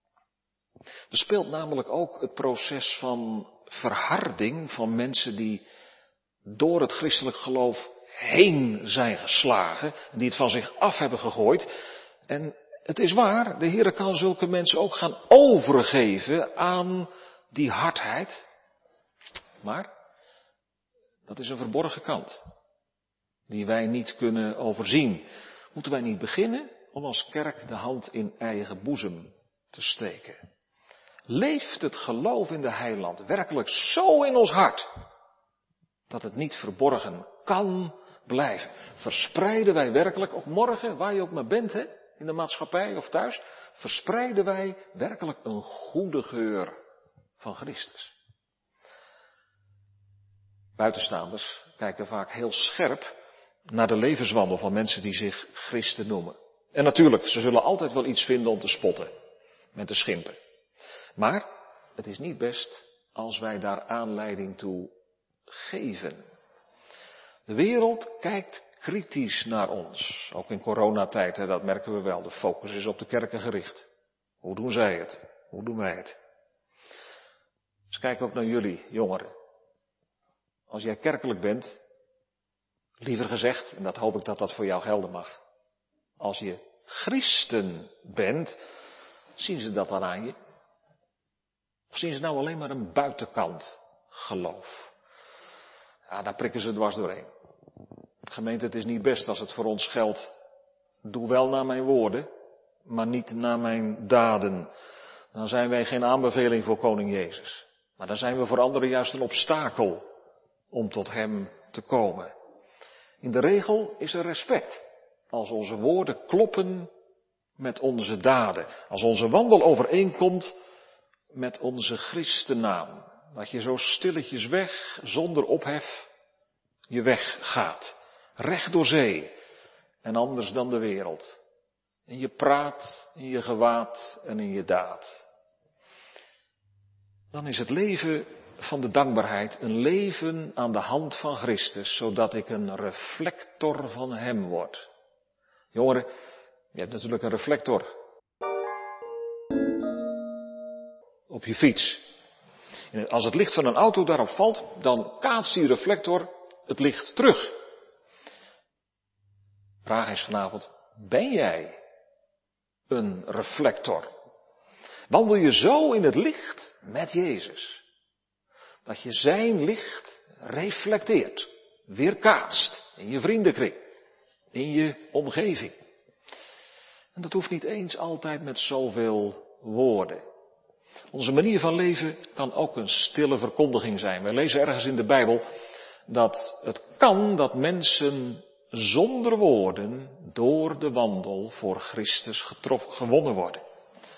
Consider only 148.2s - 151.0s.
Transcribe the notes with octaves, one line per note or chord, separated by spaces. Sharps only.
G4 A#4 D5 F#5 A#5 D6
G#5 C6
A#4
A#3 C4 C#4 E4 A4
A#3 D#5